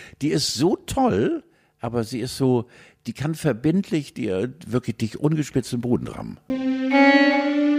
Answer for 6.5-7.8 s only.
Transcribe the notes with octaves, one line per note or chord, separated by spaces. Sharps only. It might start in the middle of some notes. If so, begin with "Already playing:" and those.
Already playing: C4
C#4 D4